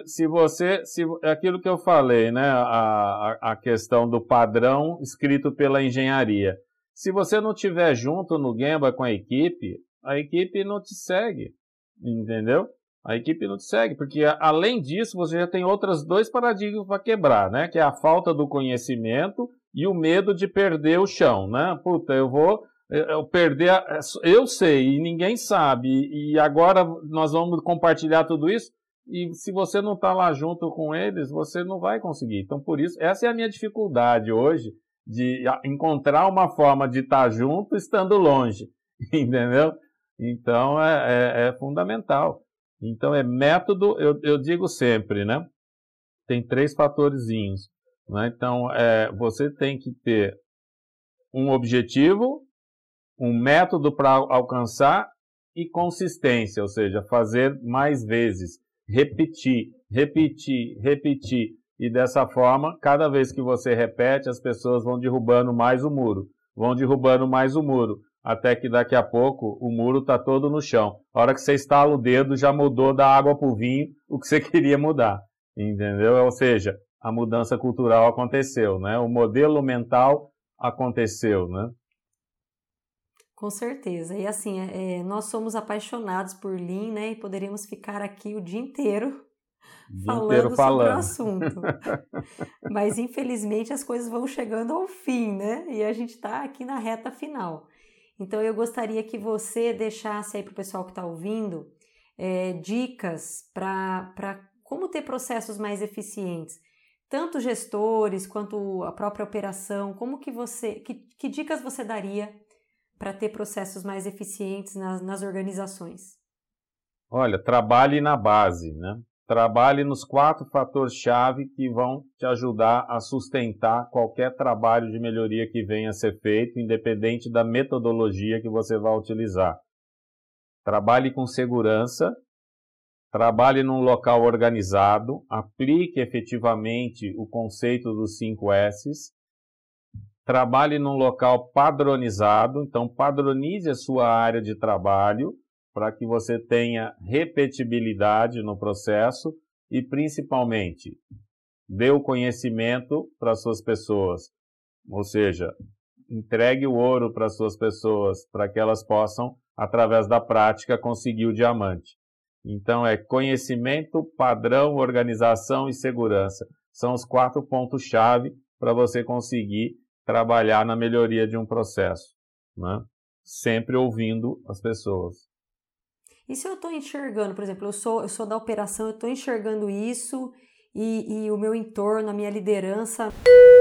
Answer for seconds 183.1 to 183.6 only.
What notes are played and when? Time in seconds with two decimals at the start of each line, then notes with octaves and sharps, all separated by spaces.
183.26 B4